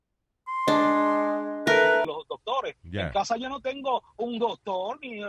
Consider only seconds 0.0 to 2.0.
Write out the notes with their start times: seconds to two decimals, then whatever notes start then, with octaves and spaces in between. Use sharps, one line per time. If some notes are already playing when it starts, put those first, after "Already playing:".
0.48 C6
0.68 G#3 D4
1.67 A3 A#4 B4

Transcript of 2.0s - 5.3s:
los doctores. En casa yo no tengo un doctor ni